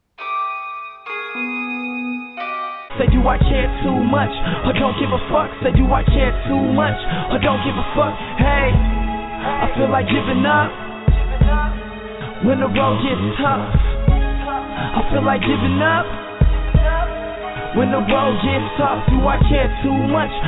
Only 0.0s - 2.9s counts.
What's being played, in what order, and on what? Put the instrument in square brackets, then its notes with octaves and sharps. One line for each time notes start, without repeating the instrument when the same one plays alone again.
[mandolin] A3 G4 D6 [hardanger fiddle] D#6
[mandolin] A#3 G#4 [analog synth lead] C#6 [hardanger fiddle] D#6
[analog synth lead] B3
[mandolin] F#4 G4 [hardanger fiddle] D#5 [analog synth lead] F5